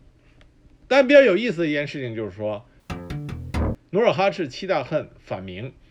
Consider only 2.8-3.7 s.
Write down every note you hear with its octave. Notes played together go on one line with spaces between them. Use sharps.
F2
D3
E1
D1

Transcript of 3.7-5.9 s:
努尔哈赤七大恨反明，